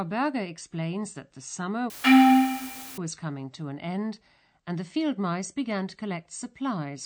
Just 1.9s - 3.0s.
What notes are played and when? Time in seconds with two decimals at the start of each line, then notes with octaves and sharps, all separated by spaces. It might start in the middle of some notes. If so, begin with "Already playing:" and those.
2.05 C4